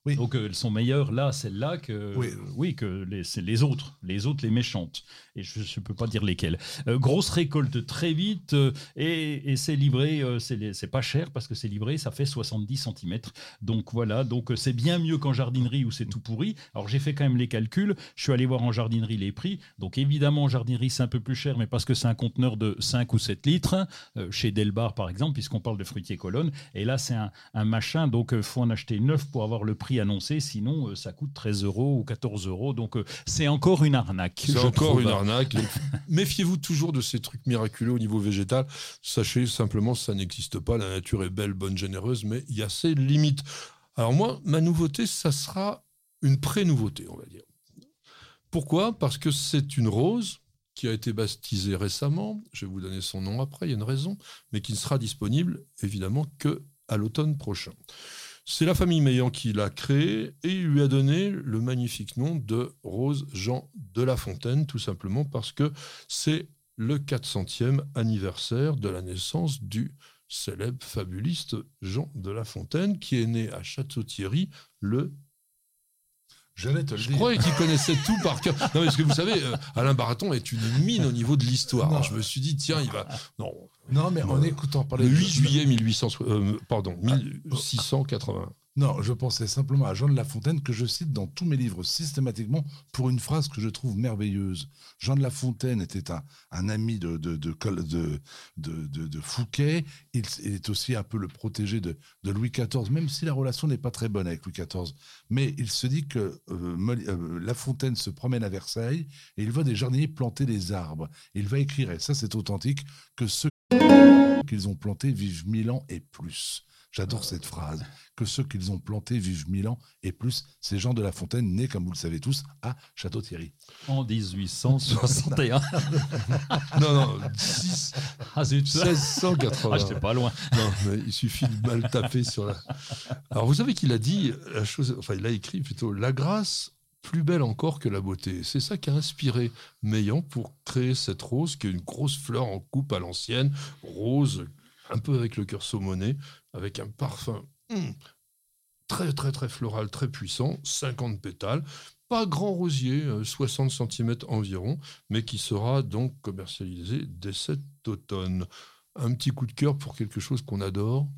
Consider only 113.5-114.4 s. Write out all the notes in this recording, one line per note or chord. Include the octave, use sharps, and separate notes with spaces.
B3
D#4
C#4